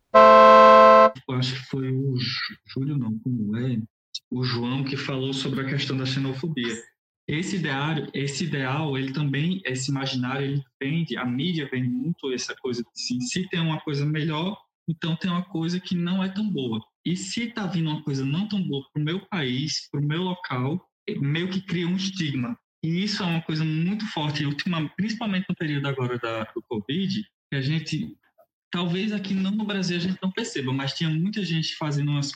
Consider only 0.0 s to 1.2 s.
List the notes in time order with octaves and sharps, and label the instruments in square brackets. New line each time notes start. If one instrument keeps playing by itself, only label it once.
[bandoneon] A3 C5 E5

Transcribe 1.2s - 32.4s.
eu acho que foi o Júlio, não, como é, o João que falou sobre a questão da xenofobia. Esse ideário, esse ideal, ele também, esse imaginário, ele vende, a mídia vende muito essa coisa de assim, se tem uma coisa melhor, então tem uma coisa que não é tão boa. E se está vindo uma coisa não tão boa para o meu país, para o meu local, meio que cria um estigma. E isso é uma coisa muito forte, ultima, principalmente no período agora da, do Covid, que a gente, talvez aqui não no Brasil a gente não perceba, mas tinha muita gente fazendo umas